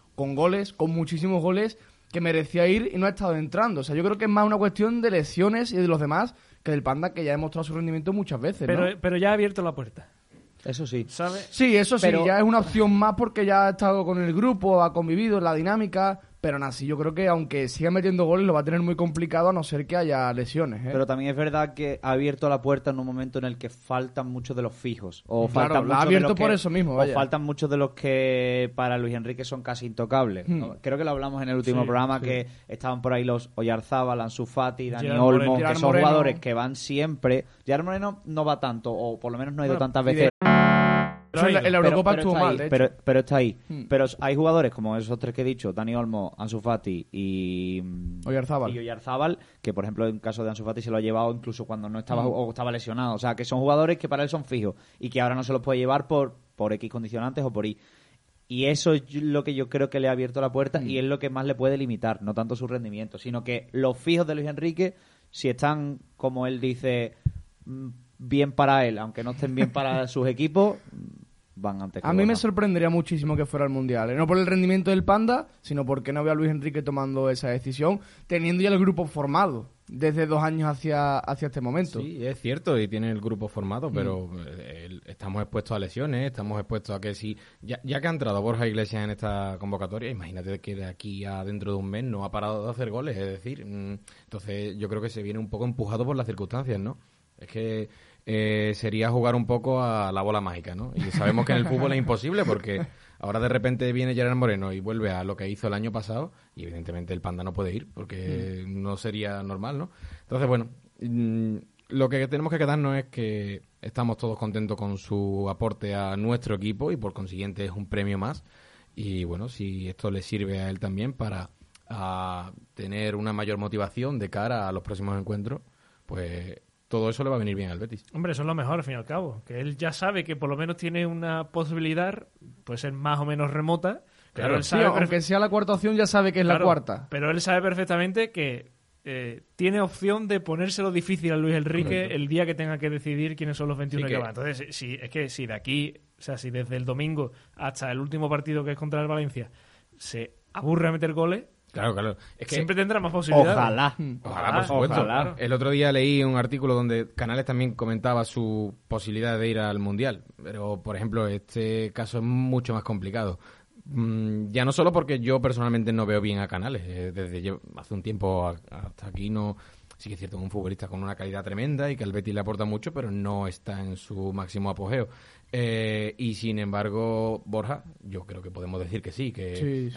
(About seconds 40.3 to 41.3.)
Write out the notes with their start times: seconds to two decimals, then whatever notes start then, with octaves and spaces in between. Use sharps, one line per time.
40.41 D2 F#3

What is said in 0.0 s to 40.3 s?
con goles, con muchísimos goles, que merecía ir y no ha estado entrando. O sea, yo creo que es más una cuestión de lesiones y de los demás que del Panda, que ya ha demostrado su rendimiento muchas veces. Pero, pero ya ha abierto la puerta. Eso sí. ¿Sabes? Sí, eso sí, ya es una opción más porque ya ha estado con el grupo, ha convivido en la dinámica, pero aún así, yo creo que aunque siga metiendo goles, lo va a tener muy complicado a no ser que haya lesiones. ¿eh? Pero también es verdad que ha abierto la puerta en un momento en el que faltan muchos de los fijos. O faltan ha abierto por eso mismo. O faltan muchos de los que para Luis Enrique son casi intocables. Hmm. Creo que lo hablamos en el último programa que estaban por ahí los Oyarzábal, Ansu Fati, Dani Olmo, que son jugadores que van siempre. Gerard Moreno no va tanto, o por lo menos no ha ido tantas veces.